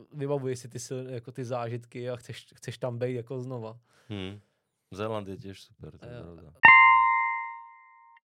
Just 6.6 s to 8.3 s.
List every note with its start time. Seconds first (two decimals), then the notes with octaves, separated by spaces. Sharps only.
6.65 A#5 C6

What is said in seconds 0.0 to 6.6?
vybavuješ si ty, jako ty zážitky a chceš, chceš tam být jako znova. Hmm. Zéland je tiež super, to je pravda.